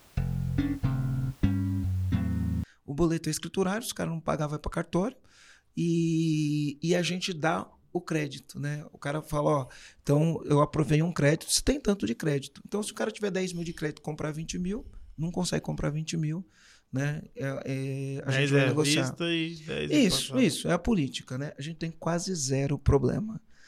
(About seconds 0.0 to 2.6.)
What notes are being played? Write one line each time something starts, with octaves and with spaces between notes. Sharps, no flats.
F1
F1 C#4 D4
D1 D2 C3
G2 G3 C#4
F#2
E2 A2 F#3 C4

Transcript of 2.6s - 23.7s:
O boleto é escriturário, se o cara não pagar, vai para cartório. E, e a gente dá o crédito, né? O cara fala, ó, então eu aprovei um crédito, você tem tanto de crédito. Então, se o cara tiver 10 mil de crédito comprar 20 mil, não consegue comprar 20 mil, né? É, é, a gente vai é negociar. e 10 Isso, isso, é a política, né? A gente tem quase zero problema.